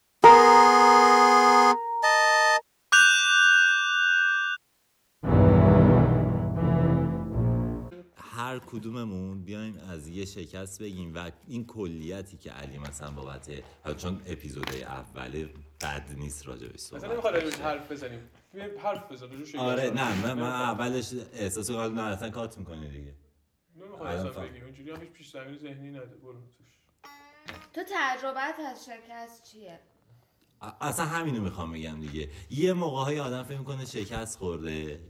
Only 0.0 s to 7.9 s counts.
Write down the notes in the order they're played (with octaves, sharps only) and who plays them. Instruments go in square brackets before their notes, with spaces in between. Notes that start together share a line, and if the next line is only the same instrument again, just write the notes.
[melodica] B3 G#4 C6 [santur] A#4
[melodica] D#5 A5
[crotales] D6 F#6 G6 F7
[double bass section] B1 E2 G2 D#3 E3 F#3
F1 E3
A#1